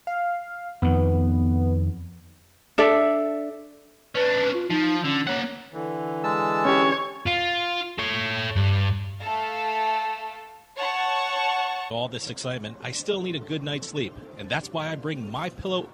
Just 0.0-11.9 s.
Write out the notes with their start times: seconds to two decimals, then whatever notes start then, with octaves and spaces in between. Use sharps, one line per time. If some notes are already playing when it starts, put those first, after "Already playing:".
0.07 F5
0.82 F2 D#3 B3
2.78 D4 A4 D5 E5
4.15 C#4 D4 B4
4.54 F4
4.70 F3 D#4
5.04 D3 C#4
5.27 A#3 C#5 F#5
5.73 D3 E3
6.24 G#3 A5 E6
6.65 C#4 G4 C#5
7.27 F4
7.99 A4 C#5
8.56 G2
9.22 A3 A4 F5
10.77 C#5 F#5 A5 C#6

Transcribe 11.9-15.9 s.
all this excitement, I still need a good night's sleep, and that's why I bring my pillow